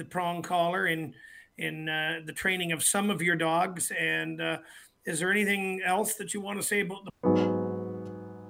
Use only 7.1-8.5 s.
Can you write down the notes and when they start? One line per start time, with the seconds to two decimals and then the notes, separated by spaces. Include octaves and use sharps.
7.23 G#2 F#3 B3